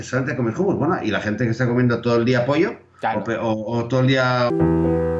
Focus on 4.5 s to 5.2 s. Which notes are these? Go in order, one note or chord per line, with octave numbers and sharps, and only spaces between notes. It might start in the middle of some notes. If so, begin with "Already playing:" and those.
Already playing: E3 G4
E2
B3